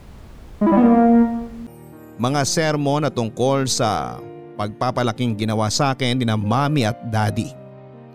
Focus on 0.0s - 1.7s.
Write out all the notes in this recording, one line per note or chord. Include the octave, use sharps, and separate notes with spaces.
G#3
E4
G3
B3
A#3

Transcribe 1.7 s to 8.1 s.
Mga sermon na tungkol sa pagpapalaking ginawa sa akin ni na mami at daddy.